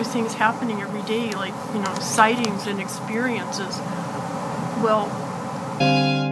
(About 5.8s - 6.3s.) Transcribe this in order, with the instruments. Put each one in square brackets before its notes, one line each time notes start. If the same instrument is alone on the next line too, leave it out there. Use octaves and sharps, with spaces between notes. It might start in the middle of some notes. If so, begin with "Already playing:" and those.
Already playing: [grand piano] D3 G3 C4 [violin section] F5 G#5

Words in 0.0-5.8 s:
things happening every day, like you know sightings and experiences. Well,